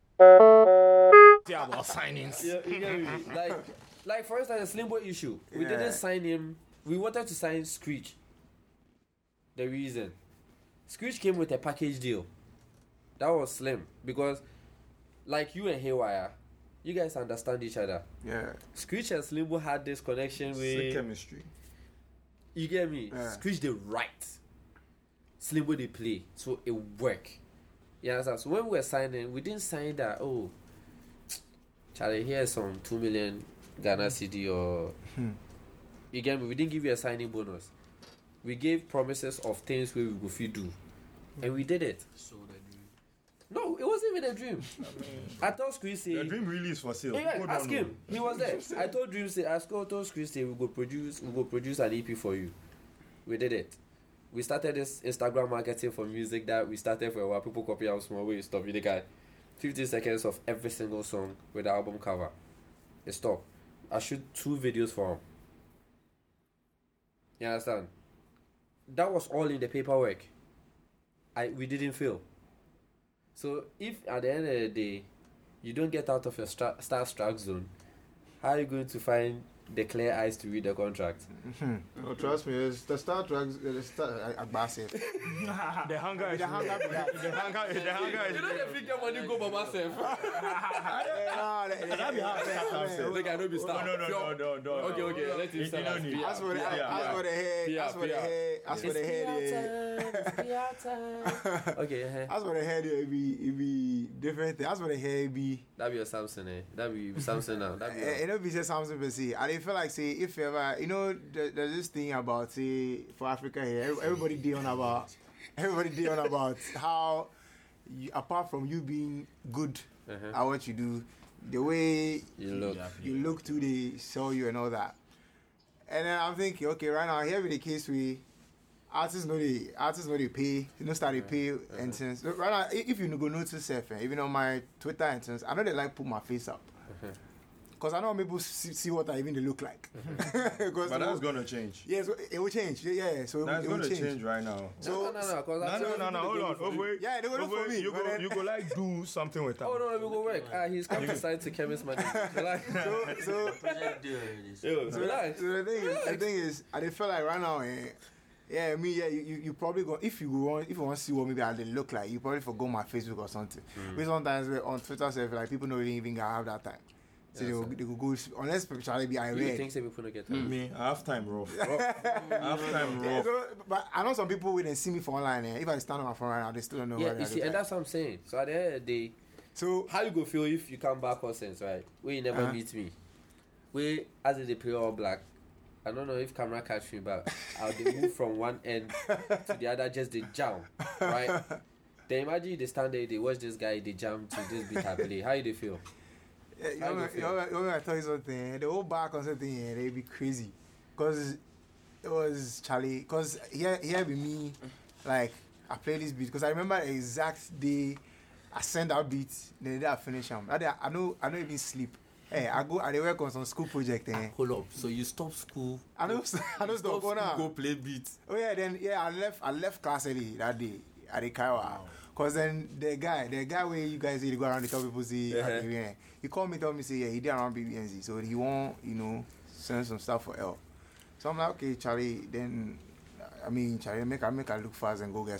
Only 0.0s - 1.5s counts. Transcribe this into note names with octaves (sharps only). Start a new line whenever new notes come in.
F#3
A3
F#3
G#4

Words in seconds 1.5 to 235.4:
say about signings. Yeah, you get me? like, like for instance, the Slimbo issue. We Yeah. didn't sign him. We wanted to sign Screech. The reason, Screech came with a package deal. That was slim because, like you and Haywire, you guys understand each other. Yeah. Screech and Slimbo had this connection Sick with. chemistry. You get me? Yeah. Screech they write. Slimbo they play. So it work. You understand? So when we were signing, we didn't sign that, oh Charlie, here's some two million Ghana hmm. CD or hmm. You get me? We didn't give you a signing bonus. We gave promises of things we would fit do. And we did it. So No, it wasn't even a dream. I told Screech say The dream really is for sale. yeah, People ask don't know. him. He was there. I told Dream say, oh, I told Chris say we go produce, we go produce an EP for you. We did it. We started this Instagram marketing for music that we started for a while. People copy our small way. Stop. You the guy. 15 seconds of every single song with the album cover. It stop. I shoot two videos for him. You understand? That was all in the paperwork. I we didn't fail. So if at the end of the day you don't get out of your stra- star struck zone, how are you going to find the clear eyes to read the contract? No, trust me, it's the Star Trek, the Star Agbase. The hunger is The hunger be the hunger the hunger is You know the figure money go by myself. No, the- the- That be how it happens. Look, I know be star. No, no, no, no, no, no. Okay, okay, let him You- start you don't as need- PR. As for the, Yeah, as for the head, Yeah, as for the yeah. head, as for the head, yeah. Okay. As for the head, it be it be different. thing. As for the hair, be that be your Samson, eh? That be Samson now. That be Eh, it don't be say something per se. I dey feel like say if ever you know there, there's this thing about say for Africa here, everybody dey on about everybody dey on about how you, apart from you being good Uh-huh. at what you do, the way You look. you look to they sell you and all that. And then I'm thinking, okay, right now here be the case we artists know they artists know they pay, you know start they pay and things. Right now, if you go notice self, eh, even on my Twitter and things, I know they like put my face up. Cause I know people see, see what I even they look like. Because But that's gonna change. Yeah, so it will change. Yeah, yeah. So it, That's will- it will gonna change. change right now. So no, no, no, cause No, no, no, no, hold on. Oh, wait. Yeah, they go look for me, You go, you go like do something with them. Oh no, no, we go work. Ah, he's come to sign to Kemist man. Relax. So, so, Yo, so, relax. so the thing is, the thing is, I dey feel like right now, eh, yeah, me, yeah, you, you, you probably go if you want, if you want to see what maybe I dey look like, you probably forgo my Facebook or something. Mm. But sometimes eh, on Twitter, say like people don't even have that time. So Yeah, they, so- will, they will go unless Charlie be You irate. think say people don't get Mm. time? Me, half time rough. half time rough. so, but I know some people when they see me for online. Eh, if I stand on my phone right now, they still don't know. Yeah, what I you see, and that's what I'm saying. So at the end of the day, so how you go feel if you come back or sense, right? Where you never Uh-huh. meet me. Where as they play all black. I don't know if camera catch me, but I'll they move from one end to the other, just the jump, right? Then imagine they stand there, they watch this guy, they jump to this beat I play. How you they feel? Yeah, you How know, you you feel? know, you know, I tell you something. Eh? The whole back on something, yeah, they be crazy, cause it was Charlie. Cause here, here be me, like I play this beat. Cause I remember the exact day I send out beats. Then I finish them. Day I know, I don't even sleep. Hey, I go, I dey work on some school project. Eh. Ah, hold up. So you stop school. I know, I know stop Stop school, go play beats. Oh yeah, then yeah, I left. I left class early that day at the Kaiwa. Cause then the guy, the guy where you guys they go around, they tell people see, Uh-huh. he called me, tell me say, yeah, he did around BBNZ, so he want, you know, send some stuff for L. So I'm like, okay, Charlie. Then, I mean, Charlie, make I make I look fast and go get